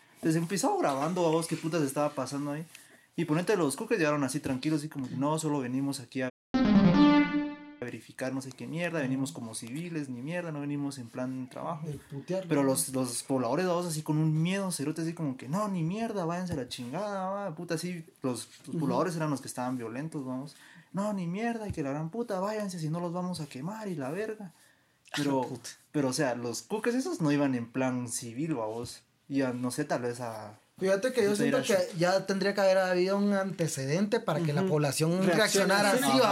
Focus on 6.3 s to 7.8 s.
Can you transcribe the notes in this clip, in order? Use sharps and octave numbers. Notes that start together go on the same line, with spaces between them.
C4
G#3
G3
F3
D4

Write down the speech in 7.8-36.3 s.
verificar no sé qué mierda, venimos como civiles, ni mierda, no venimos en plan trabajo. Putear. Pero los, los pobladores vamos así con un miedo cerote así como que no, ni mierda, váyanse a la chingada, va, puta, así. Los, los pobladores eran los que estaban violentos, vamos. No, ni mierda, y que la gran puta, váyanse, si no los vamos a quemar y la verga. Pero, pero o sea, los cuques esos no iban en plan civil, vamos. Iban, no sé, tal vez a. Fíjate que yo siento que ya tendría que haber habido un antecedente para que la población reaccionara así.